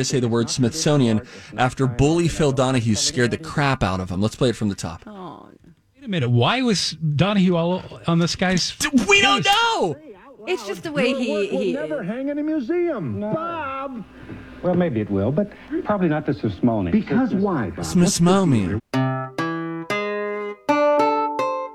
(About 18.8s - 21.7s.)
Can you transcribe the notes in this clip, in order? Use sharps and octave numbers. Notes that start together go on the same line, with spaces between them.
C3
E3
G#3
D4
A4
C5